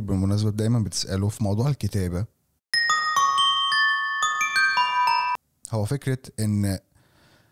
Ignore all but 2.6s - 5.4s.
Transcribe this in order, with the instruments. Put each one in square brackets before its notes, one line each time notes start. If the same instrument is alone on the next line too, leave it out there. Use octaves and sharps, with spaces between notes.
[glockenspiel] A#6
D#6
C#6
G7
A6
D#6
D7
G6
B5
A#5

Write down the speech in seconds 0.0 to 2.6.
بالمناسبة دايما بتسأله في موضوع الكتابة